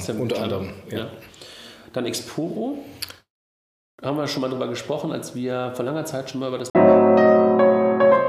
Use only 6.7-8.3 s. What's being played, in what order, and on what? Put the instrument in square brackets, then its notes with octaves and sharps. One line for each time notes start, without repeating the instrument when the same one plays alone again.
[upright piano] A2 F#3 C4 D#4 [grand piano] E5
[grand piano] D#5
C#5
C#5
C5